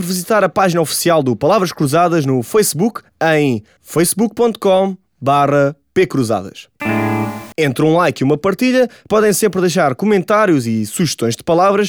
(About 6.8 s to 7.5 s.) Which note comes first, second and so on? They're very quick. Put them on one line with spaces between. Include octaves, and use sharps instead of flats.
D4 A2 G#3